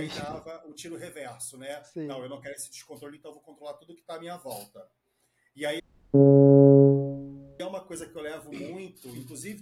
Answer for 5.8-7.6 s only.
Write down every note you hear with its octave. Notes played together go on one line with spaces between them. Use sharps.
C#3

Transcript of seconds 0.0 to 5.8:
aí dava o tiro reverso, né? Sim. Não, eu não quero esse descontrole, então eu vou controlar tudo que está à minha volta. E aí